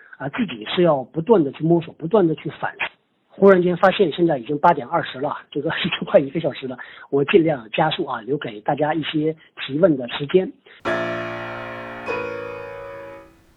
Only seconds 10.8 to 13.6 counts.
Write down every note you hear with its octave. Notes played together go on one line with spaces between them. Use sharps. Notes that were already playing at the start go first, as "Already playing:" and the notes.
A#1 A#2 D5 E5 G#6
A1 A#4 B4 C#5 D#7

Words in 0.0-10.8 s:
啊，自己是要不断的去摸索，不断的去反思。忽然间发现现在已经八点二十了，这个 已经快一个小时了，我尽量加速啊，留给大家一些提问的时间。